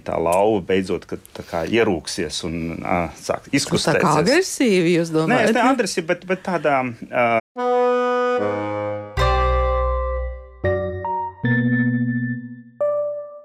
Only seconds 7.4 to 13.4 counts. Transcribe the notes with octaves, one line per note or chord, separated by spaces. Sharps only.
B3
G#2
B1 G4 C5 D5 B6
F#2 F#4 D5 A#6
A#5
B2 A#3 B3 A6
D5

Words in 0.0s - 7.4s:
tā lauva beidzot kā, ierūksies un uh, sāk izkustēties. Tā kā agresīvi jūs domājat? Nē, ne agresīvi, bet, bet tādā, uh,